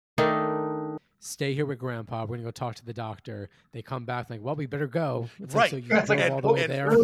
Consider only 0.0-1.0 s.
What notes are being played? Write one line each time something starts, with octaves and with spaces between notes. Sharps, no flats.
D#3 A3 D4 D#4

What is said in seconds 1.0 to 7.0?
stay here with grandpa. We're gonna go talk to the doctor. They come back like, well, we better go. It's Right. Like, so you It's like, drove and- all the way there.